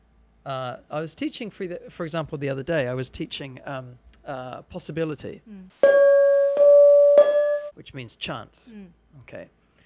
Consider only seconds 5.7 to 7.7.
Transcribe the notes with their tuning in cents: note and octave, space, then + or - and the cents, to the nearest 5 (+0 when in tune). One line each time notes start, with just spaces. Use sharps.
C#5 +20
D5 -35
D5 +0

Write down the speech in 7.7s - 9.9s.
which means chance, mm. okay?